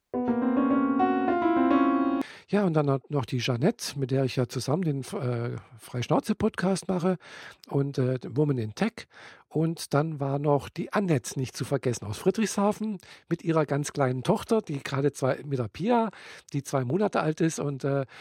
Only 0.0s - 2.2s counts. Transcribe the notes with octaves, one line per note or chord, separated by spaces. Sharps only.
B3
A#3
C4
C#4
C#4
F#4
F4
E4
C4
C#4